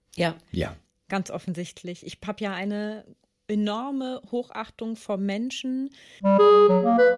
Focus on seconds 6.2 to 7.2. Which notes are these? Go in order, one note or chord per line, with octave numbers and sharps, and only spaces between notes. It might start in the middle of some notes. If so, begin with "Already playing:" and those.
G3
G#4
F#3
A#3
B4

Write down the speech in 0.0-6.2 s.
Ja. Ja. Ganz offensichtlich. Ich habe ja eine enorme Hochachtung vor Menschen,